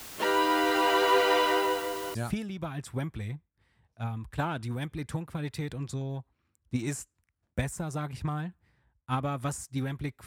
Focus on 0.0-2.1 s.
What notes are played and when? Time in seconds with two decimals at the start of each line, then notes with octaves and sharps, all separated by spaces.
0.20 D#4 G4 B4 F5 B5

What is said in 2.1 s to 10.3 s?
Ja. viel lieber als Wembley. Ähm, klar, die Wembley-Tonqualität und so, die ist besser, sag ich mal. Aber was die Wembley,